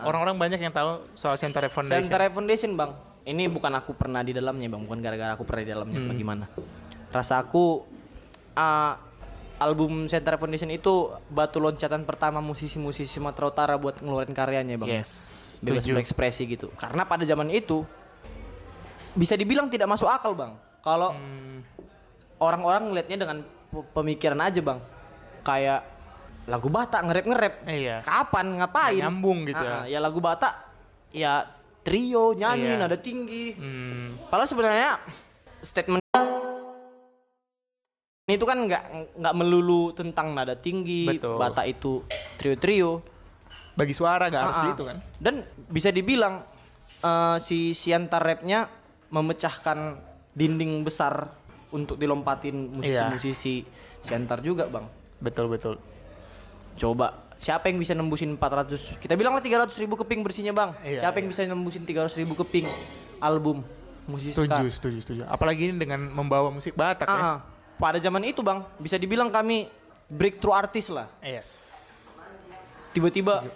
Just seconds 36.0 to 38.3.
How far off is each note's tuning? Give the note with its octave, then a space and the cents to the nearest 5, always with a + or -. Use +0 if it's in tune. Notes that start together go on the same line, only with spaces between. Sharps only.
B3 +30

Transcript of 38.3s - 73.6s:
itu kan nggak nggak melulu tentang nada tinggi, Betul. Batak itu trio-trio. bagi suara gak harus Ah, ah. gitu kan? Dan bisa dibilang eh, si Siantar rapnya memecahkan dinding besar untuk dilompatin Iya. musisi-musisi Siantar juga bang. Betul betul. Coba siapa yang bisa nembusin 400 kita bilang lah 300 ribu keping bersihnya bang Iya, siapa yang bisa nembusin 300 ribu keping album musisi ska? Setuju, setuju, setuju. Apalagi ini dengan membawa musik Batak ya. Ah, ah. Pada zaman itu bang bisa dibilang kami breakthrough artis lah Yes. tiba-tiba